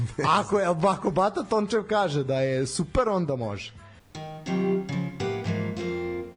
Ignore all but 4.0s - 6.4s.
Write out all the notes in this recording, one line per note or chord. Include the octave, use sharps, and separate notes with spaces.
D#3
C3 D#3 F#3 G3 F4 G4
C#3 F3
A2 F3 A#3 G4 B4 F#5
G#2 E3 F3 A#3
F2 A#3 C4 F4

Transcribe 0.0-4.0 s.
Ako, je, ako Bata Tončev kaže da je super, onda može.